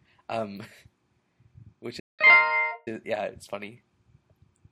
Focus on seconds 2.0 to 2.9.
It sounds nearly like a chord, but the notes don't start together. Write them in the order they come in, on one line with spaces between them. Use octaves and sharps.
D#5 C6 A#4 F5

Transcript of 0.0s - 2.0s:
Um, which